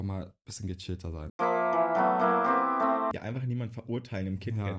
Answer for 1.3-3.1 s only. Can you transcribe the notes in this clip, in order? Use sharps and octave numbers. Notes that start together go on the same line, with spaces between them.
F3 A#3 E5 B5
E3
F#3 A3 B3
F#3 A#3 E4
B3 C4 G4
A3 C4